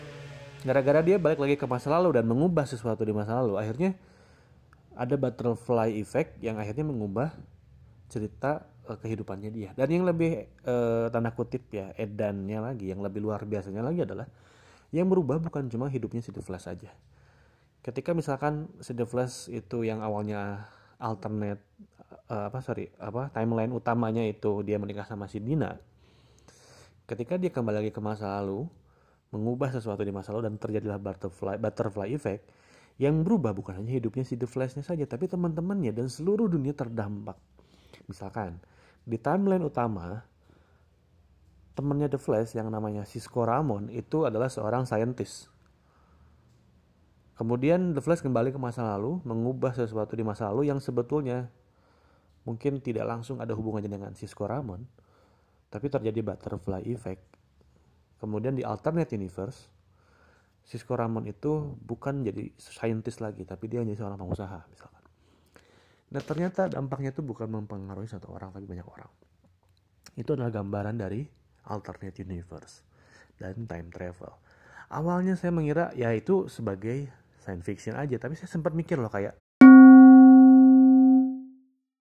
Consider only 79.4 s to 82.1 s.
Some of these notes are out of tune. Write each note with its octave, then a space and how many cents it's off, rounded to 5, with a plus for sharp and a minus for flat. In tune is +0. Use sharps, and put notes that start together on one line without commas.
C4 +5